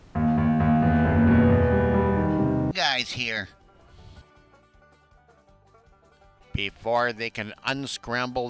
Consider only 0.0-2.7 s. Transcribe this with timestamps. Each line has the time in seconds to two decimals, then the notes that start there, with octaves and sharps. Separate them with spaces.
0.15 D#2
0.38 D#2
0.60 D#2
0.82 E2
1.05 F#1
1.27 B2
1.49 E2
1.72 G3
1.94 G3
2.17 D#3
2.39 C3